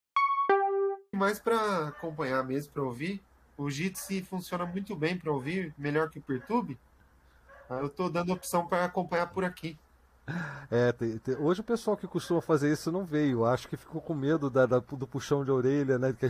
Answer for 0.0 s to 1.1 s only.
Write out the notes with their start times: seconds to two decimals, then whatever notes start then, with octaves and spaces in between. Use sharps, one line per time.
0.16 C#6
0.49 G4